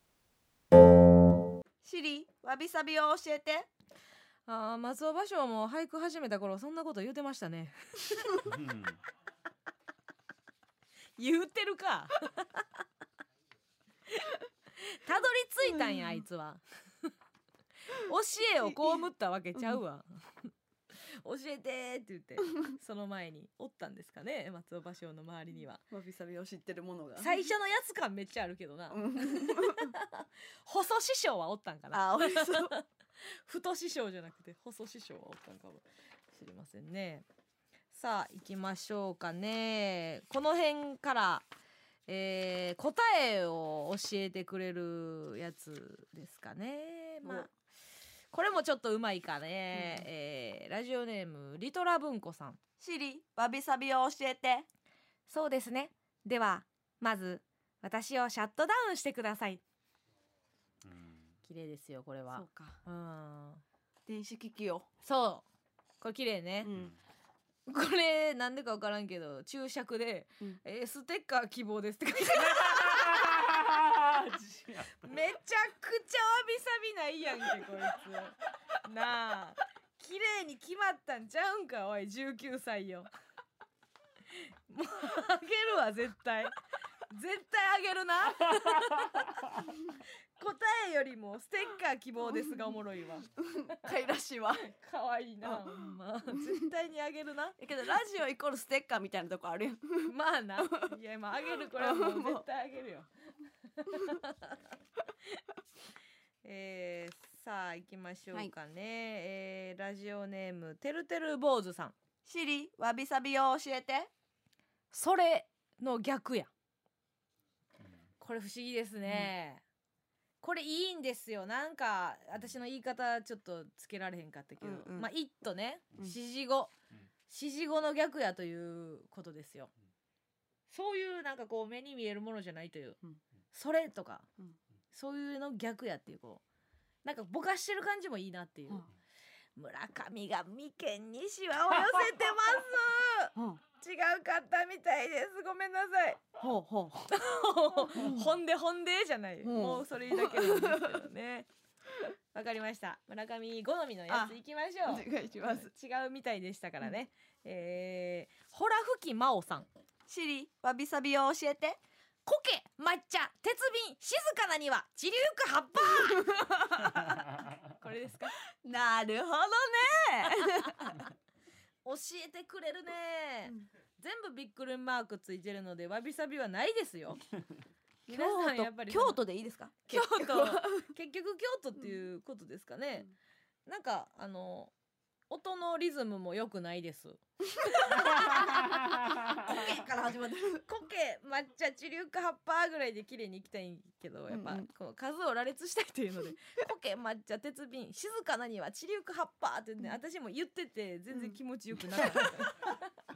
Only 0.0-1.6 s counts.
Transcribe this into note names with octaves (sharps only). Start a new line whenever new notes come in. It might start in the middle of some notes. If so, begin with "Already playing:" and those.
F2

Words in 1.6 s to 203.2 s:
シリわびさびを教えて。あー松尾芭蕉も俳句始めた頃そんなこと言うてましたね。う ん言うてるか。たどり着いたんやあいつは。教えを被ったわけちゃうわ。教えてって言ってその前におったんですかね松尾芭蕉の周りには。わびさびを知ってるものが。最初のやつ感めっちゃあるけどな。うん。細師匠はおったんかな。あ、美味しそう。太師匠じゃなくて細師匠はおったんかもしれませんねさあ行きましょうかね。この辺から、えー答えを教えてくれるやつですかね。まあこれもちょっとうまいかね、えーラジオネームリトラ文庫さん。シリわびさびを教えて。そうですね。ではまず私をシャットダウンしてください。うん。綺麗ですよこれは。そうか。うん。電子機器を。そう。これ綺麗ね。う、ん。これなんでかわからんけど注釈で、うん。えーステッカー希望ですって書いてある。めちゃくちゃわびさびないやんけこいつ。なあ 綺麗に決まったんちゃうんかおい19歳よ。もうあげるわ絶対。絶対あげるな答えよりもステッカー希望ですがおもろいわ。かいらしいわ。可愛いなほんま。絶対にあげるな。だけどラジオイコールステッカーみたいなとこあるやん。まあな。いやまああげるこれはもう絶対あげるよ。えー、さあ行きましょうかね、えーラジオネームてるてる坊主さん。シリわびさびを教えて。それの逆や。これ不思議ですね、これいいんですよ。なんか私の言い方ちょっとつけられへんかったけど、うんうん。まあ「一とねうん。指示語。うん。指示語の逆やということですよ。そういうなんかこう目に見えるものじゃないという、うん。それとか、うん。そういうの逆やっていうこう。なんかぼかしてる感じもいいなっていう、うん村上が眉間にシワを寄せてます。うん。違うかったみたいです。ごめんなさい。ほうほ ほんでほんでじゃない、うん。もうそれだけなんですけどね。わかりました。村上好みのやついきましょう。おう願いします。違うみたいでしたからね、えー、ホラ吹き真央さん。シリわびさびを教えて。苔抹茶鉄瓶静かなには散りゆく葉っぱこれですか？なるほどね。教えてくれるね、うん。全部びっくりマークついてるのでわびさびはないですよ。皆京さんやっぱり都京都でいいですか？京都。結局京都っていうことですかね、なんかあの音のリズムも良くないです。から始まってる。苔抹茶地流か葉っぱぐらいで綺麗にいきたいけどやっぱ、うん。うんこの数を羅列したいというので苔抹茶鉄瓶静かなには地流か葉っぱってね、私も言ってて全然気持ちよくなかった、